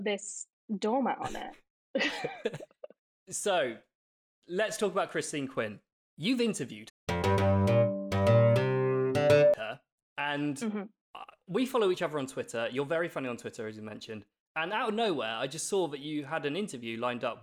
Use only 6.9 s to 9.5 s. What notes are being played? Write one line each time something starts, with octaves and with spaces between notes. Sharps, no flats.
F2
G2
G2
A#2
G2
A#2
C3
D3
D3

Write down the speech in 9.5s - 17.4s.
her, and Mhm. uh, we follow each other on Twitter. You're very funny on Twitter, as you mentioned. And out of nowhere, I just saw that you had an interview lined up